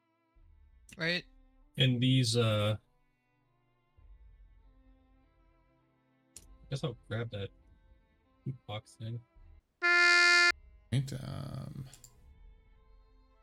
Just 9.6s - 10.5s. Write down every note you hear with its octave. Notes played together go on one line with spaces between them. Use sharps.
F4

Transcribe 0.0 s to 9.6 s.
Right? And these, uh, I guess I'll grab that box thing.